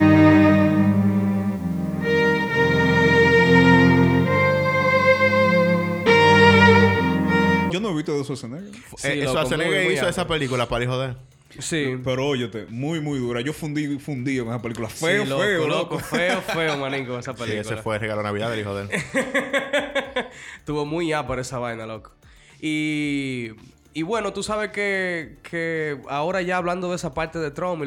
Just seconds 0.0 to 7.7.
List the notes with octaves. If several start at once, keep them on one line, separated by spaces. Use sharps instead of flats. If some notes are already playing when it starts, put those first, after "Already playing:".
Already playing: G2 D#3 G3 D#4
G#2 G3
F2 D#3 G3
A#4
F2 C3 D#3 G3 A#4
F2 C3 F3
G2 D3 F3 C5
G#2 F3
G2 D#3 G3 A#4
F2 D#3 G3
A#4